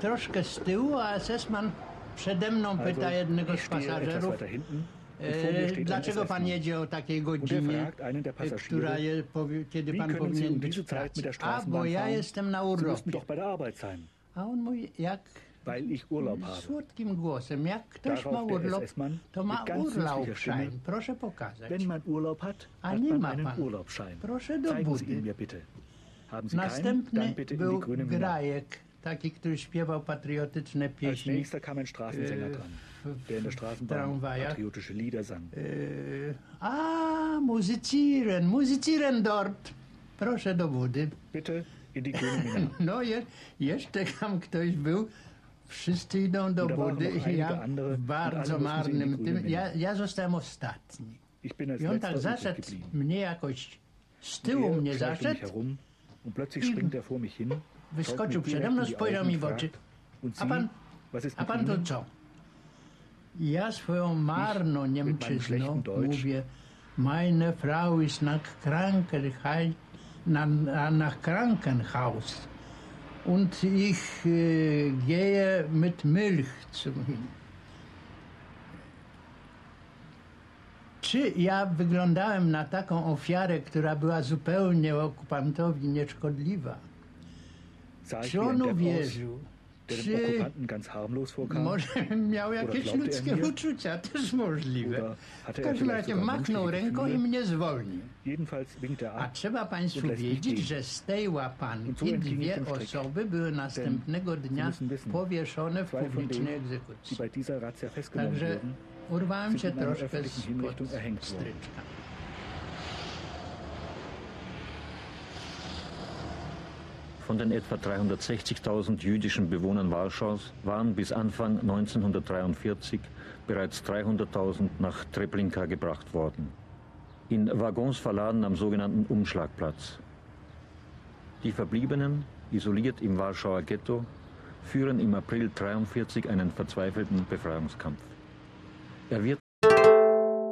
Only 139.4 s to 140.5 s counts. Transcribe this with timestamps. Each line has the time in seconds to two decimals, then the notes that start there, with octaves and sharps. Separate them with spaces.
139.63 A3
139.70 G4
139.77 C5
139.84 A3